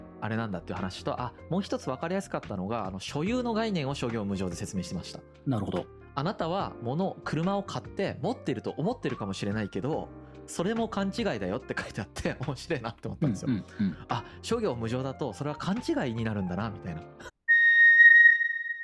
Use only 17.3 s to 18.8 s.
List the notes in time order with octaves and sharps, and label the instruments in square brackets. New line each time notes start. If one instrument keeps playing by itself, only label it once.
[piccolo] A#6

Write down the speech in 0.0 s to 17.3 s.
あれなんだっていう話とあもう一つ分かりやすかったのがあの所有の概念を諸行無常で説明してました。なるほどあなたは物車を買って持ってると思ってるかもしれないけどそれも勘違いだよって書いてあって 面白いなって思ったんですよ、うんうんあ諸行無常だとそれは勘違いになるんだなみたいな。